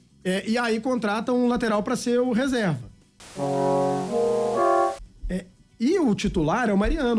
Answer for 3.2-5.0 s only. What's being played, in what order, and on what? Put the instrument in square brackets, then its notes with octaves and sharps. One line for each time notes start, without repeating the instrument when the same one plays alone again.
[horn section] C#3 F#3
B2 G#3 A#3
F4 G4 C#5 D5 E5